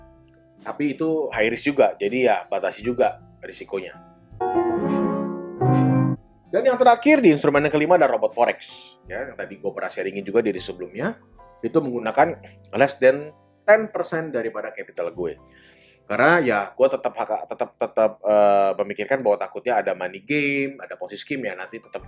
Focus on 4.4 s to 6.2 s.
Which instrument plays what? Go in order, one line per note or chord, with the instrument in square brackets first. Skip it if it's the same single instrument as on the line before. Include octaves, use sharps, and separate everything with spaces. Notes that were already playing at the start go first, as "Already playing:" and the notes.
Already playing: [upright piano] F#4 A#4 G#5
F4
F4
[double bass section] F3 G#3 C#4
[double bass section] C3 D#3 F#3 C4 [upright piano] F#4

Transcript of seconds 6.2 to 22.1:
Dan yang terakhir di instrumen yang kelima ada robot forex. Ya, yang tadi gue pernah sharingin juga dari sebelumnya, itu menggunakan less than 10% daripada capital gue. Karena ya gue tetap tetap tetap uh, memikirkan bahwa takutnya ada money game, ada posisi game ya nanti tetap